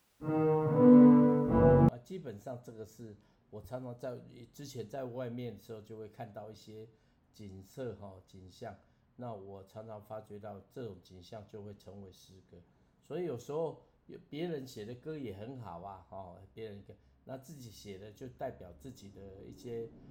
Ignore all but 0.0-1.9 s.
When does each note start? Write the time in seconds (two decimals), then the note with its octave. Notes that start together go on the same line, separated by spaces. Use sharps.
0.24 D#3
0.70 D3 B3
1.49 F#1 E3